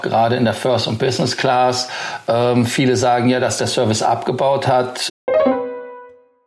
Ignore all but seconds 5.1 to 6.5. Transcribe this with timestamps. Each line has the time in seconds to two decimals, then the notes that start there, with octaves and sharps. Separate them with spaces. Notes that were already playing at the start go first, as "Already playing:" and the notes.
5.28 C5
5.34 D#5
5.40 C#5
5.46 C4
5.51 B4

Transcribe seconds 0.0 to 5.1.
gerade in der First und Business Class. Ähm, viele sagen ja, dass der Service abgebaut hat.